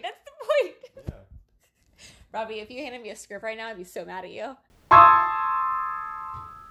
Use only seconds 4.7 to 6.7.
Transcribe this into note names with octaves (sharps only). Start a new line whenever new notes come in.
A5 C6 C#6 D#6 E6 G#6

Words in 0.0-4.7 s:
That's the point. Yeah. Robbie, if you handed me a script right now, I'd be so mad at you.